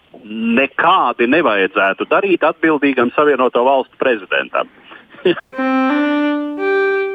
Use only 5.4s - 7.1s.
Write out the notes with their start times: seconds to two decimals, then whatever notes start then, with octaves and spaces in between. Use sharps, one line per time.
5.55 C4
5.90 D4
6.60 G4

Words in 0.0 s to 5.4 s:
nekādi nevajadzētu darīt atbildīgam Savienoto Valstu prezidentam.